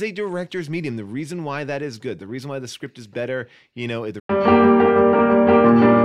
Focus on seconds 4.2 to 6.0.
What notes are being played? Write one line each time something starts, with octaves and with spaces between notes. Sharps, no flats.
G3
A#3 G4 A#4
G3
A#3 G4 A#4
G3
A#3 G4 A#4
G3
A#3 G4 A#4
A#2
G3 D4 A#4 D5